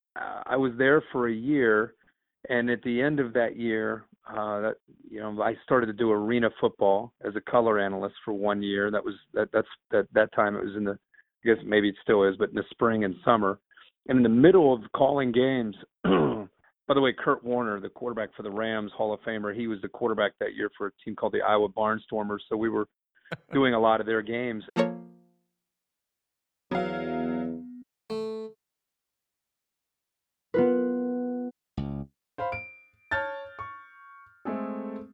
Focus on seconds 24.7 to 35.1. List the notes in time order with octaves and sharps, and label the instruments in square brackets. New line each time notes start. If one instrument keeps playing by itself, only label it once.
[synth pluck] F3 A#3 A4 A#4 C#5
[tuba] E2 [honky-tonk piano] F#3 F5 [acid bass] B3
[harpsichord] A3
[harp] B3 F4 B4
[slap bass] C#2
[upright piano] C5 F5 B5
D7
C#5 A5 F6 G6 A6
C#6
G#3 A3 C4 G#4 A4